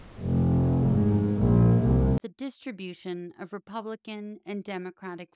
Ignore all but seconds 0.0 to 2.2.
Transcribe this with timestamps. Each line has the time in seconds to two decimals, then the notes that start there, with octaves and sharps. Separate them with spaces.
0.19 F1
0.87 G#2
1.37 A#1
1.83 C2